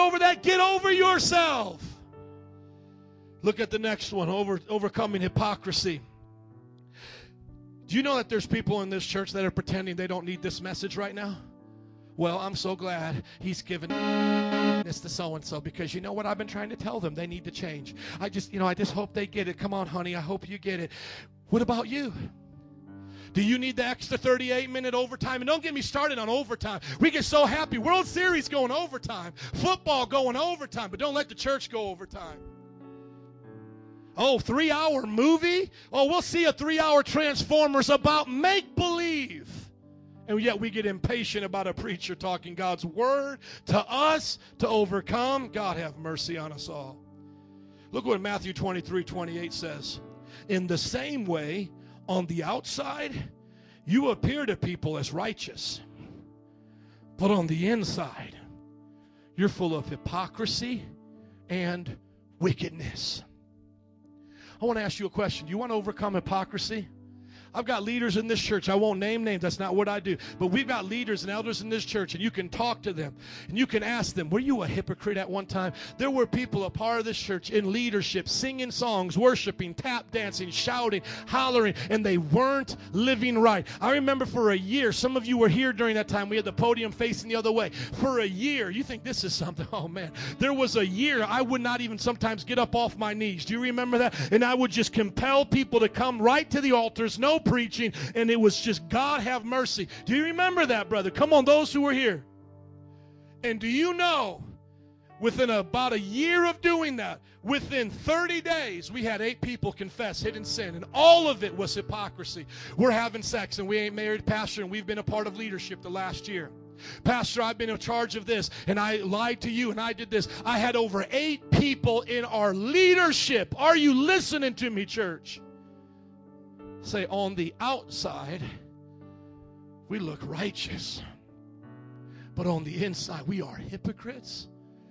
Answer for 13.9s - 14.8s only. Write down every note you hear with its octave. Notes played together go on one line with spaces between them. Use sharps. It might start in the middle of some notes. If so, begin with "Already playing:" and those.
Already playing: G#3 C#4
G#3 C#4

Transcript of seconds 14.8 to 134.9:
this to so and so because you know what I've been trying to tell them? They need to change. I just, you know, I just hope they get it. Come on, honey, I hope you get it. What about you? Do you need the extra 38 minute overtime? And don't get me started on overtime. We get so happy. World Series going overtime, football going overtime, but don't let the church go overtime. Oh, three hour movie? Oh, we'll see a three hour Transformers about make believe. And yet we get impatient about a preacher talking God's word to us to overcome. God have mercy on us all. Look what Matthew 23 28 says. In the same way, on the outside, you appear to people as righteous, but on the inside, you're full of hypocrisy and wickedness. I want to ask you a question. Do you want to overcome hypocrisy? I've got leaders in this church. I won't name names. That's not what I do. But we've got leaders and elders in this church, and you can talk to them and you can ask them, Were you a hypocrite at one time? There were people a part of this church in leadership, singing songs, worshiping, tap dancing, shouting, hollering, and they weren't living right. I remember for a year, some of you were here during that time. We had the podium facing the other way. For a year, you think this is something? Oh man, there was a year I would not even sometimes get up off my knees. Do you remember that? And I would just compel people to come right to the altars, no preaching, and it was just God have mercy. Do you remember that, brother? Come on, those who were here. And do you know, within about a year of doing that, within 30 days, we had eight people confess hidden sin, and all of it was hypocrisy. We're having sex, and we ain't married, Pastor, and we've been a part of leadership the last year. Pastor, I've been in charge of this, and I lied to you, and I did this. I had over eight people in our leadership. Are you listening to me, church? Say, on the outside, we look righteous, but on the inside, we are hypocrites